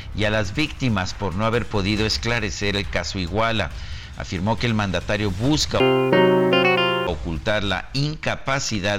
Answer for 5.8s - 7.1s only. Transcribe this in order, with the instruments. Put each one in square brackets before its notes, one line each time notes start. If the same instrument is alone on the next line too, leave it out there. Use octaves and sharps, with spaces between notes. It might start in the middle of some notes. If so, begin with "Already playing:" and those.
Already playing: [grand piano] C3 [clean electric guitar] F4
[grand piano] F#3 [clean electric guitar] D#4
[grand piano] C4 [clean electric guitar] F4
[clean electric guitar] F#4
F4